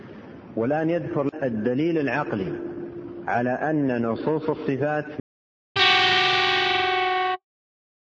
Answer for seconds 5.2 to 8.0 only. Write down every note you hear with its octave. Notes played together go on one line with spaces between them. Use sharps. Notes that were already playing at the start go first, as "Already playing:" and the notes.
F#4 G4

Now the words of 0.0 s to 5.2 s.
والآن يذكر الدليل العقلي على أن نصوص الصفات